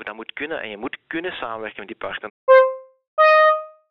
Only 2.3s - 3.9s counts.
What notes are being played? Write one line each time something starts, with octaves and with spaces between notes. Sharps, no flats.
C5
D#5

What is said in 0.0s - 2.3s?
Dat moet kunnen en je moet kunnen samenwerken met die partner.